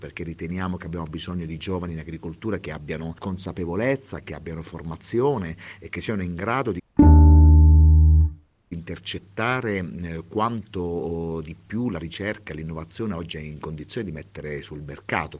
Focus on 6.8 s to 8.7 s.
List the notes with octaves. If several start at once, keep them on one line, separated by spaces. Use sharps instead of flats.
D#2 D4